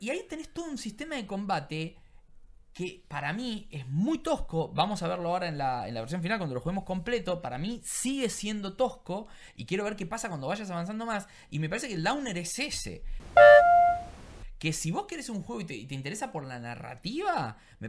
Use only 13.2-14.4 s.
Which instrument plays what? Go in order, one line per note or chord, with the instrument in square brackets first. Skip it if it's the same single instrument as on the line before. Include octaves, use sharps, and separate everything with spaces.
[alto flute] D5 [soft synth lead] F5